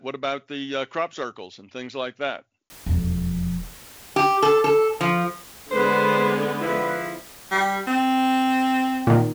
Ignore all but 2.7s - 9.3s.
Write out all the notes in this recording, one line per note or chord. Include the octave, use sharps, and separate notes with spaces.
E1 F2
G4
A4
A4
F3
D3 G#3 B3 B4 C5
F3 E4 B4
G3
C4
A#2 D#3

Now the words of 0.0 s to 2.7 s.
What about the uh, crop circles and things like that?